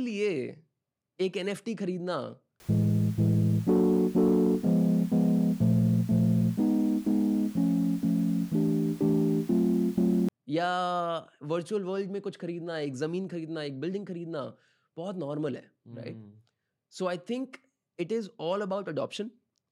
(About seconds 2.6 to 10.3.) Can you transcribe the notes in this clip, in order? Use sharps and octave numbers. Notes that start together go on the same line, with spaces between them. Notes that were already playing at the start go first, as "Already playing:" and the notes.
A2 E3 G#3
A2 E3 G#3
F#3 A#3 D4 F#4 A4
F#3 A#3 D4 F#4 A4
F3 G#3 B3
F3 G#3 B3
A#2 F3 A3
A#2 F3 A3
G#3 B3 D#4
G#3 B3 D#4
F3 A3 C#4
F3 A3 C#4
E3 A3 D4 G4
E3 A3 D4 G4
F#3 A3 C4 F4
F#3 A3 C4 F4